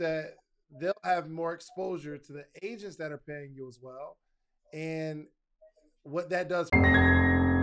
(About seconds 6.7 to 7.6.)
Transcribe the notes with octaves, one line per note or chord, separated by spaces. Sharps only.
F1 C7
A#6
G#6